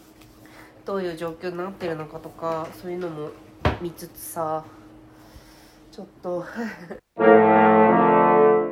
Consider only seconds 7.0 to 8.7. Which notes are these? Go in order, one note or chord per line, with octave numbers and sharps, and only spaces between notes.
A2 F3 A3 A#3
A#3
F2 D3 A3 A#3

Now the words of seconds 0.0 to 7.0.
どういう状況になってるのかとかそういうのも見つつさちょっと